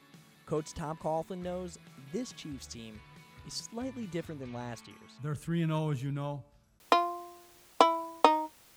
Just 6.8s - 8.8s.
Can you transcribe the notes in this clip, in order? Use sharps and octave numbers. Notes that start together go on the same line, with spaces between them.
F4
E4
D#4